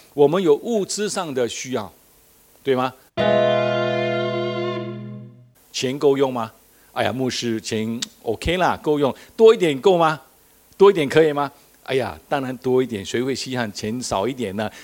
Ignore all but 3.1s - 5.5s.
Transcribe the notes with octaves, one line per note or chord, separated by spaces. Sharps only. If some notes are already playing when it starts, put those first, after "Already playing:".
B2 G#3 F4 B4 D#5 E5 G#5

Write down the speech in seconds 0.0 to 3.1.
我们有物资上的需要，对吗？